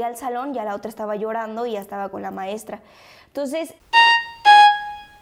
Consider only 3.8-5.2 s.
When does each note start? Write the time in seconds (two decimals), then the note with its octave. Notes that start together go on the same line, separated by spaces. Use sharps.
3.94 A#5
4.46 G#5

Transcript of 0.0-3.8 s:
al salón, ya la otra estaba llorando y ya estaba con la maestra. Entonces,